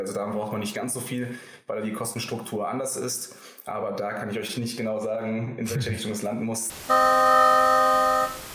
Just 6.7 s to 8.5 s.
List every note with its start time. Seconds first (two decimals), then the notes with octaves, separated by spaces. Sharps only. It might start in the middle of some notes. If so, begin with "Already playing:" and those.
6.89 C4 D#5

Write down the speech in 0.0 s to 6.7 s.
Also da braucht man nicht ganz so viel, weil die Kostenstruktur anders ist. Aber da kann ich euch nicht genau sagen, in welche Richtung es landen muss.